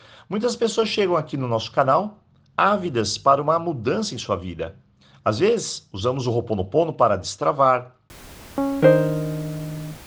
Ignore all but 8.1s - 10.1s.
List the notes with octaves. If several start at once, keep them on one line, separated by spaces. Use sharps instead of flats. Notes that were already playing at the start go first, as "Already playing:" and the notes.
C#4
D#3 D4 A#4 C5 D#5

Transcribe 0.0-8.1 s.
Muitas pessoas chegam aqui no nosso canal ávidas para uma mudança em sua vida. Às vezes, usamos o Roponopono para destravar,